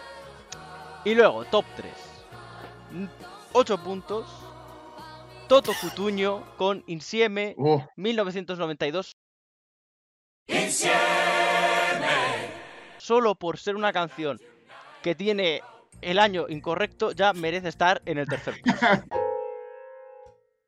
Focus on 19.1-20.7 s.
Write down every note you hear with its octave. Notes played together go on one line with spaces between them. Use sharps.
A4 B4 C5 G#5 A#5